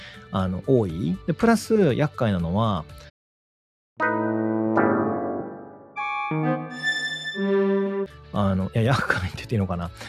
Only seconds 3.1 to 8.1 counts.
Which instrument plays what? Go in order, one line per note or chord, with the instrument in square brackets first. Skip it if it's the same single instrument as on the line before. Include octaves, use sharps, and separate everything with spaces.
[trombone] A2 [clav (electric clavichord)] D#4 B4
[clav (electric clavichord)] G1 C#3 G3
[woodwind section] G#5 C#6 D6
[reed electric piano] D#3
[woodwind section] B3 C5
[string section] A6
G3